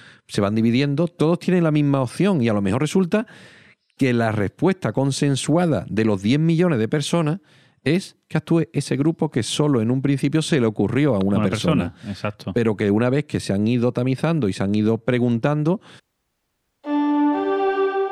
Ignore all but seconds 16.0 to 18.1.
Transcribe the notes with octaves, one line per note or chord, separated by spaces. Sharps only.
D4
G4